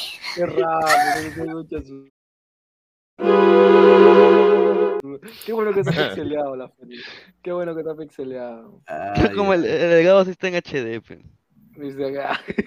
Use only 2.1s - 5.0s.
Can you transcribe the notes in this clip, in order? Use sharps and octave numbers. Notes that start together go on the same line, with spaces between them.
G3 F4 G#4 B4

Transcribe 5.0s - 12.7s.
qué, bueno que está pixeleado la foto. Qué bueno que está pixeleado. Como el, el de Gabo sí está en HD, pe. Dice acá.